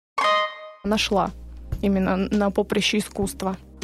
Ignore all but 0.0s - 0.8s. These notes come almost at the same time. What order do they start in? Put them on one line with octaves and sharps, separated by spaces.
C#6 C6 D#5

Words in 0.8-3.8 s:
нашла именно на поприще искусства?